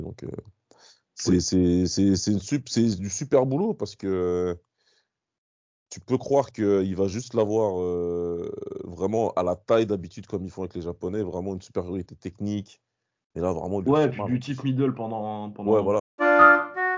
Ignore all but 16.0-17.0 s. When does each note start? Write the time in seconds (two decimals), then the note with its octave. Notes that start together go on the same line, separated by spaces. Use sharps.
16.20 D4 F4 D5
16.39 D#6 F6
16.76 F#4